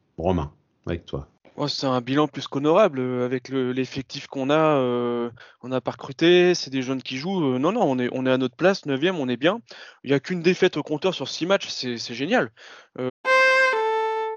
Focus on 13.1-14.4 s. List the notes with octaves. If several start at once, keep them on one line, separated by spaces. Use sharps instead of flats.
C5
A4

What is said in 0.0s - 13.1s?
Romain, avec toi c'est un bilan plus qu'honorable euh, avec l'effectif qu'on a. Euh, on n'a pas recruté, c'est des jeunes qui jouent. Euh, non, non, on est, on est à notre place, 9 on est bien. Il n'y a qu'une défaite au compteur sur 6 matchs, c'est génial.